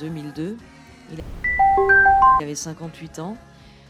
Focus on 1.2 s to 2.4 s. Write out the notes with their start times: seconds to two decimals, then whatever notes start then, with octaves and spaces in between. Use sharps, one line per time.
1.44 B6
1.59 G5
1.77 G4
1.89 G6
2.05 G5
2.22 C6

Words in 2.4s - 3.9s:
avait 58 ans.